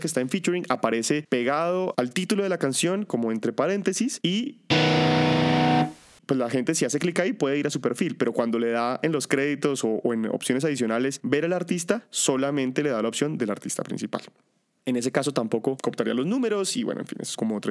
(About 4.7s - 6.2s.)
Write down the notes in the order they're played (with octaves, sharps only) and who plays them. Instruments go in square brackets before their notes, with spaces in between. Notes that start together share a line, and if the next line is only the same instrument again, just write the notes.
[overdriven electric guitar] D#3 B3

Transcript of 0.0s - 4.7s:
que está en featuring, aparece pegado al título de la canción como entre paréntesis y